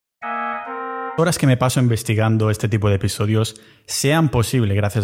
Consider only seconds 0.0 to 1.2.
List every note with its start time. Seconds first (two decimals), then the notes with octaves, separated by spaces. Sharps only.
0.22 A#3 D#5 E5 F#5 G#5
0.65 C4 A#4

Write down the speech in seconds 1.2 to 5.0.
horas que me paso investigando este tipo de episodios, sean posibles gracias